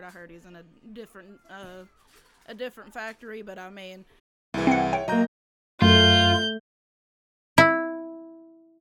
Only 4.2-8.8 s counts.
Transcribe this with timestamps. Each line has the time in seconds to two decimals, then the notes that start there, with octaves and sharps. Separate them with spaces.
4.54 C2 E3 E4 G#4
4.67 C4 F#5
4.93 C#5 G5
5.08 F#3 A#3 D#5 A#5 G6
5.82 F#2 A3 F4 G6
7.58 E4